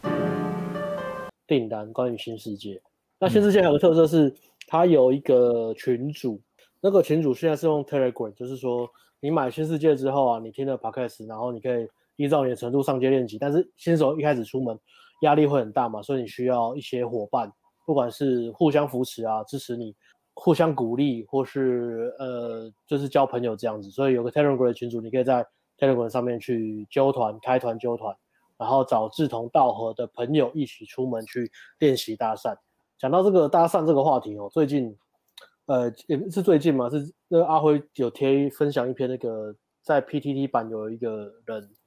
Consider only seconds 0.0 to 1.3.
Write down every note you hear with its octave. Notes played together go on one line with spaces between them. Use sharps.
G2 D3 F3 G#3 D5
D5
C5